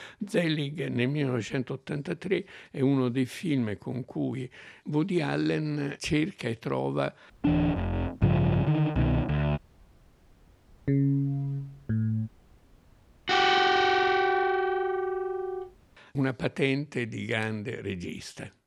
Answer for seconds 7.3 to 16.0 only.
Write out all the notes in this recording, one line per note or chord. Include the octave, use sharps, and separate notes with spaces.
D1 E3 D4
F1
A1 G2 C#3 F3
D3 D#3
C2 B2 D#3
D2
C#3
A2
F#4 G4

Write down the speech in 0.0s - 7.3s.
Zelig nel 1983 è uno dei film con cui Woody Allen cerca e trova